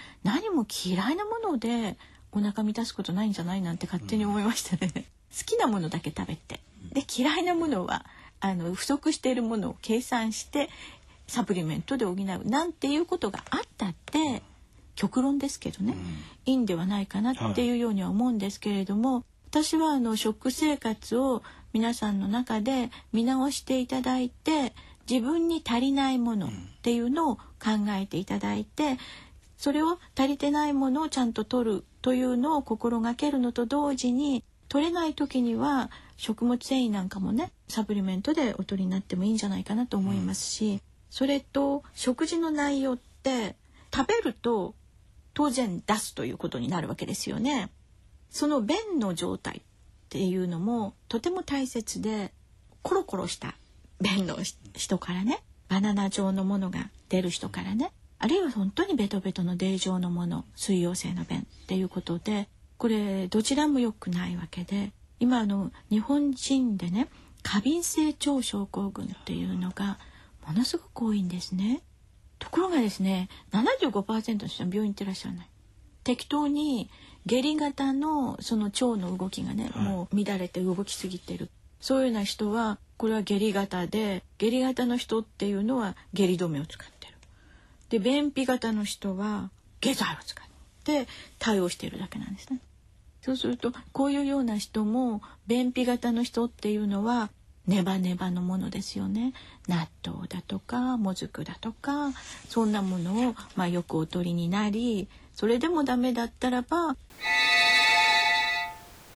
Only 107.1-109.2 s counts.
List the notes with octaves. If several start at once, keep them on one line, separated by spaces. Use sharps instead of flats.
F5 A5 D#6 B6 C#7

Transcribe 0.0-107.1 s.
何も嫌いなものでお腹満たすことないんじゃないなんて勝手に思いましたね。好きなものだけ食べて。で嫌いなものはあの不足しているものを計算してサプリメントで補う。なんていうことがあったって極論ですけどね、いいんではないかなっていうようには思うんですけれども、私はあの食生活を皆さんの中で見直していただいて自分に足りないものっていうのを考えていただいてそれを足りてないものをちゃんと取るというのを心がけるのと同時に取れない時には食物繊維なんかもねサプリメントでお取りになってもいいんじゃないかなと思いますし、それと食事の内容って食べると当然出すということになるわけですよね。その便の状態っていうのもとても大切でコロコロした便の人からねバナナ状のものが出る人からねあるいは本当にベトベトの泥状のもの水溶性の便っていうことでこれどちらも良くないわけで今あの日本人でね過敏性腸症候群っていうのがものすごく多いんですね。ところがですね75%の人は病院行ってらっしゃらない。適当に下痢型のその腸の動きがね、はい、もう乱れて動きすぎてるそういうような人はこれは下痢型で下痢型の人っていうのは下痢止めを使ってる。で便秘型の人は下剤を使って対応しているだけなんですね。そうするとこういうような人も便秘型の人っていうのはネバネバのものですよね納豆だとかもずくだとかそんなものを、まあ、よくお取りになりそれでもダメだったらば